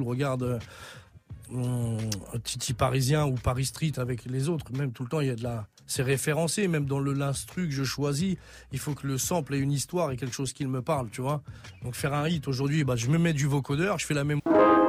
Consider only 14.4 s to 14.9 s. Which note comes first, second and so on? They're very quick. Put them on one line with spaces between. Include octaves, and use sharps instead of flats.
E4 D#4 G#4 C5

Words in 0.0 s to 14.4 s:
Regarde, Titi parisien ou Paris Street avec les autres. Même tout le temps, il y a de la. C'est référencé. Même dans le l'instru que je choisis, il faut que le sample ait une histoire et quelque chose qui me parle. Tu vois. Donc faire un hit aujourd'hui, bah, je me mets du vocodeur, je fais la même